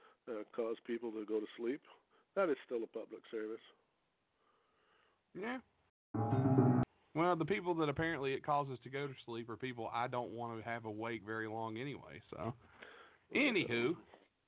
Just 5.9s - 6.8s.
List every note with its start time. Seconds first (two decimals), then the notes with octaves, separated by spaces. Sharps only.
6.14 A2
6.19 A#2
6.31 C2 C3
6.44 C2 C3
6.58 B1 B2